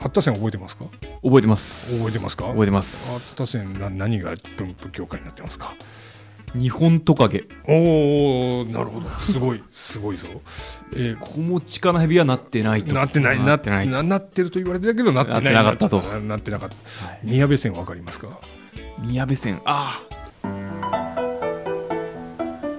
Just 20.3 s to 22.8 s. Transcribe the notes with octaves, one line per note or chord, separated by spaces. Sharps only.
G2
E3
B5
E2 E5 A5
E2 B4 E5
E3 A4 D5
E3 G4 B4
E3 E4 A4
E2
E2 E4
D4